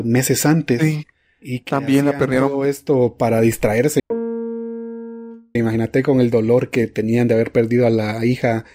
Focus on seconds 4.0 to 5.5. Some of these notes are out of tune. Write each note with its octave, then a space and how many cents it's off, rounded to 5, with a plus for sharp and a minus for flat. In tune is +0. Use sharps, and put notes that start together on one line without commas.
A#3 -20